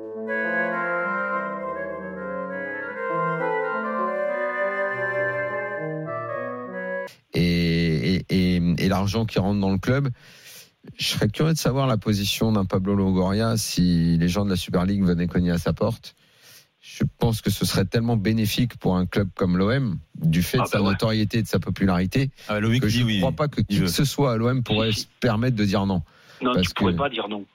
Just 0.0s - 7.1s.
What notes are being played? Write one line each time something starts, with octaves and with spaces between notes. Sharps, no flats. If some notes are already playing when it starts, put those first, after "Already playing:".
Already playing: A2
A3
B4 C#5
F3
C4 A#4 C5
G3
E3
D#2 C5
C#5
F#3 C5
C#5
A#4 C5
C#3
G#2 B4 C#5
G#4
A4
G#3 A#4
B4
A#4 C5
E3
C4 A4 B4
A#4 C5
A3
C5 D5
F#3
C5 D5
B3
G3
B2
G2
G#3
D#3
A#2 D5 E5
C#5 D#5
B3
F#3
B4 C#5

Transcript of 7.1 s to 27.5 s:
et- et l'argent qui rentre dans le club, je serais curieux de savoir la position d'un Pablo Longoria si les gens de la Super League venaient cogner à sa porte. Je pense que ce serait tellement bénéfique pour un club comme l'OM, du fait Ah de sa bah ouais. notoriété et de sa popularité, Ah, bah, que je ne oui. crois pas que qui que ce soit à l'OM pourrait se permettre de dire non. Non, Parce tu pourrais que- pas dire non.